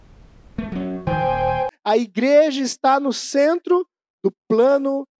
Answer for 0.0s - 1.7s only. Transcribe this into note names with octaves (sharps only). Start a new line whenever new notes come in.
A3
F#3 C#4
D#3 C5 G5 G#5
D#1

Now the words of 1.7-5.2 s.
a igreja está no centro do plano